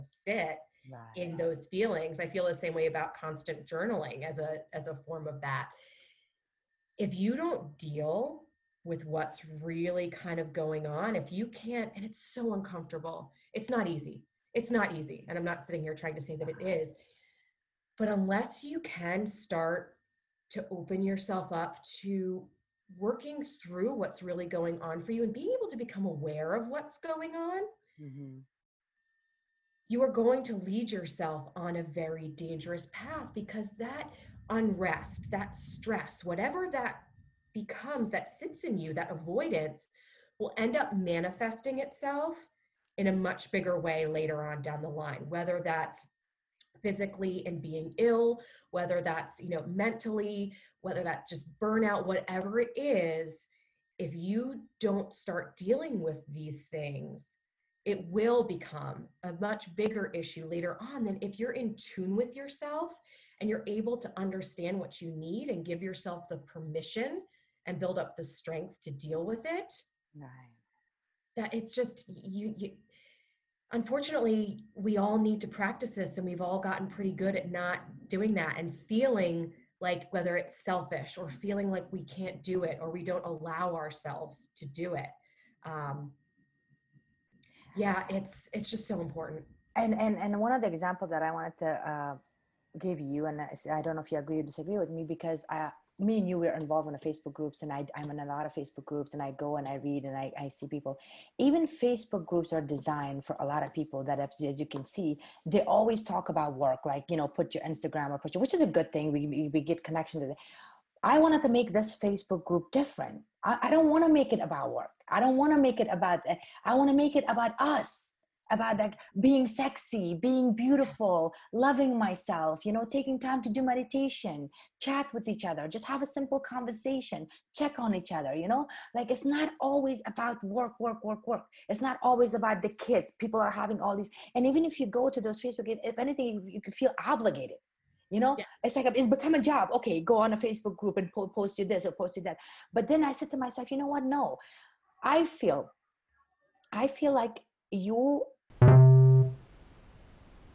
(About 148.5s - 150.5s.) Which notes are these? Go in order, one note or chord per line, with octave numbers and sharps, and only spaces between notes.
B2
C3